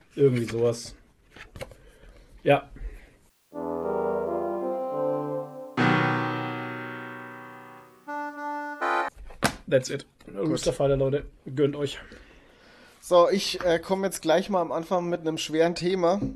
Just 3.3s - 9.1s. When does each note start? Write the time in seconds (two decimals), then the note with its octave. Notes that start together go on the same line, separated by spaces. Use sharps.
3.54 E2 D4
3.84 G3 A#4
4.27 G3 F4
4.62 C4
4.91 D3 C5
5.77 B2 D#3 F#3 G4
8.07 D4
8.36 D4
8.81 C#4 F4 A4 B4 D#5 G5